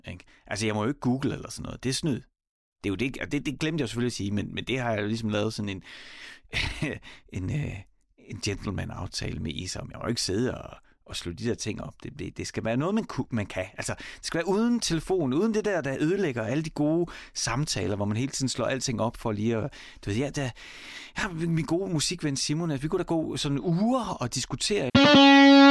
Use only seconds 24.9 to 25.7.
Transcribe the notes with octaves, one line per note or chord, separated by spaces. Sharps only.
C#4
D4
C#4